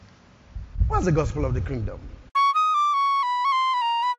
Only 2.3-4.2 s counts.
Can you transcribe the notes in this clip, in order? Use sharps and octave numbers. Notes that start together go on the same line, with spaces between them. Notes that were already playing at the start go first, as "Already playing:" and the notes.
C#6
D#6
D6
C#6
B5
C#6
C6
B5
A#5
B5